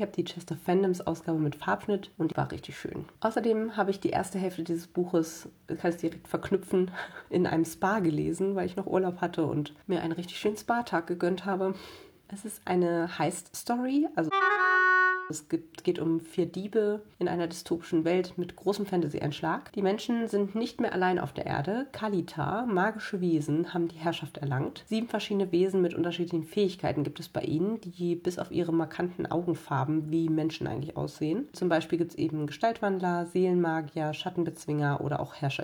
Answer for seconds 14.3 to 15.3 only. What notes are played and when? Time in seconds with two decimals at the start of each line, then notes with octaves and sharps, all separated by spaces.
14.32 G4
14.40 F#4
14.49 G#4
14.58 F#4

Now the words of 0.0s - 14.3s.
habe die Chester Fandoms Ausgabe mit Farbschnitt und die war richtig schön. Außerdem habe ich die erste Hälfte dieses Buches, kann ich direkt verknüpfen, in einem Spa gelesen, weil ich noch Urlaub hatte und mir einen richtig schönen Spa-Tag gegönnt habe. Es ist eine Heist-Story, also